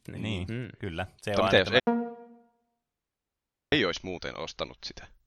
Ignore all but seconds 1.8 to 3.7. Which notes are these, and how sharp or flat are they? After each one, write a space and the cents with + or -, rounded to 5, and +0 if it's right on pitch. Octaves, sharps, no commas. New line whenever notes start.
A#3 +20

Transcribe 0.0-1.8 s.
Niin, niin mm. kyllä. Se on mitä jos tämä...